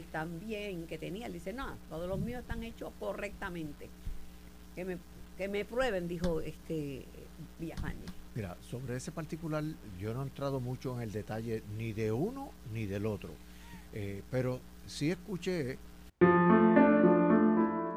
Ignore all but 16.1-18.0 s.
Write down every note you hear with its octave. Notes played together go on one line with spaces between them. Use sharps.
F3
A3
D4
F3
A3
E4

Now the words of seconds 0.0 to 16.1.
él también que tenía, él dice, no, todos los míos están hechos correctamente. Que me, que me prueben, dijo este Villafañe. Mira, sobre ese particular yo no he entrado mucho en el detalle ni de uno ni del otro, Eh, pero sí escuché